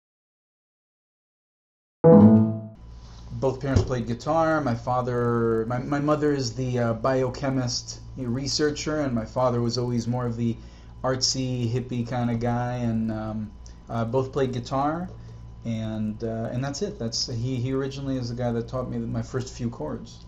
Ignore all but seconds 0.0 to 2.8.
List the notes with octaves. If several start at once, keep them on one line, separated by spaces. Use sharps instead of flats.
E3
G#2
A2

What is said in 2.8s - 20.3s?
both parents played guitar. My father, my, my mother is the uh, biochemist, researcher, and my father was always more of the artsy, hippie kind of guy. And um, uh, both played guitar, and uh, and that's it. That's he. He originally is the guy that taught me my first few chords.